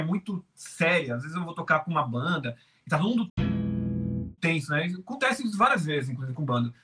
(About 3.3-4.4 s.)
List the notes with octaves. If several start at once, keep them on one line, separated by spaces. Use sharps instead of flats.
B1 F2 E3 G#3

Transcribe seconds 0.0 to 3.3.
é muito séria, às vezes eu vou tocar com uma banda e tá todo mundo